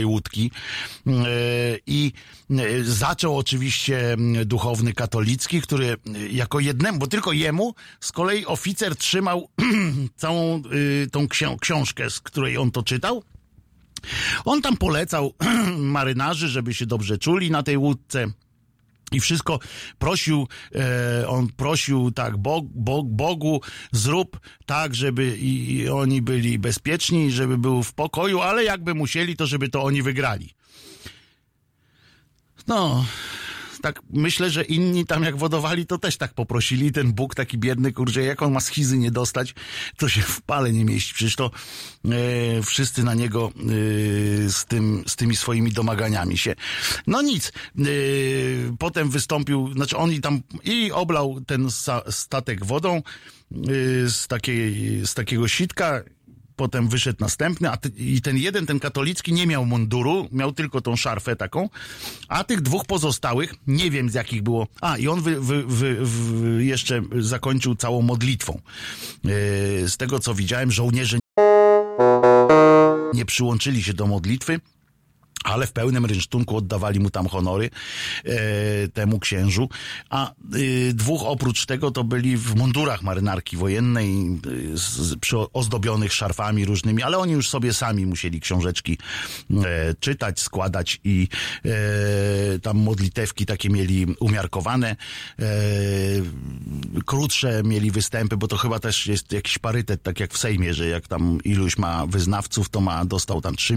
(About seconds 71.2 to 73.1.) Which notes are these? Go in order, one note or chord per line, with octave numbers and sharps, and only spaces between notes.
G#3
B2
B2
D#3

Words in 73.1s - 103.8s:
nie przyłączyli się do modlitwy, ale w pełnym rynsztunku oddawali mu tam honory e, temu księżu, a e, dwóch oprócz tego to byli w mundurach marynarki wojennej, e, z, przy, ozdobionych szarfami różnymi, ale oni już sobie sami musieli książeczki e, czytać, składać i e, tam modlitewki takie mieli umiarkowane, krótsze mieli występy, bo to chyba też jest jakiś parytet, tak jak w Sejmie, że jak tam iluś ma wyznawców, to ma, dostał tam trzy